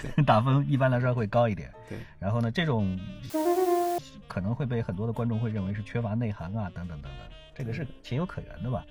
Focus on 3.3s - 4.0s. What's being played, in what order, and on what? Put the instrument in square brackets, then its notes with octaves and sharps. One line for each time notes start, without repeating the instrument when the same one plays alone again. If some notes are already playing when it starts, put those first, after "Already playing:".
[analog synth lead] D#4
F4
F#4
F4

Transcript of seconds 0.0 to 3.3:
打分一般来说会高一点。对，然后呢，这种